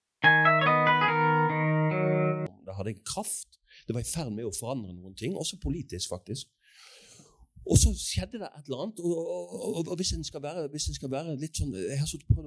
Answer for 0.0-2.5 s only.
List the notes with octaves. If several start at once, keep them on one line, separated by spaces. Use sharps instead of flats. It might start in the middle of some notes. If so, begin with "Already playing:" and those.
D#3 G#5
E5
C#5
B3 D#5
B4
G#4
D#3 A#4
D#3
F#3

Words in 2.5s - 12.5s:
om det hadde kraft. Det var i ferd med å forandre noen ting, også politisk, faktisk. Og så skjedde det et eller annet. Og, og, hvis en være- hvis en skal være litt sånn Jeg har sittet prøvd